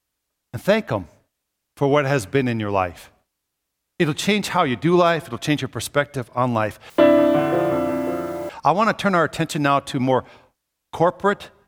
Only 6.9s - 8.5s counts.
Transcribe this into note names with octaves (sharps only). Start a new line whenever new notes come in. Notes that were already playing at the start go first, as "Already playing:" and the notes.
F2 D4 E4
F2
D3
F3
F2
F2
F3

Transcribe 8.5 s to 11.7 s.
I want to turn our attention now to more corporate